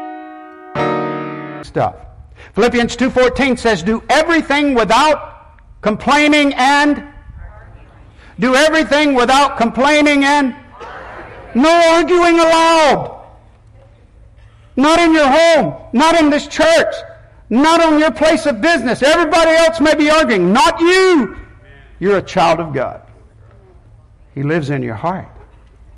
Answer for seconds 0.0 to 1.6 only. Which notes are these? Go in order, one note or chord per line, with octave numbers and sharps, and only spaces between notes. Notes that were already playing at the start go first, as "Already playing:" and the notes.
Already playing: D#4 F#4
D3 F#3 A#3 D#4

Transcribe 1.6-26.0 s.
stuff. Philippians 2.14 says, Do everything without complaining and... Do everything without complaining and... No arguing allowed. Not in your home. Not in this church. Not on your place of business. Everybody else may be arguing. Not you. You're a child of God. He lives in your heart.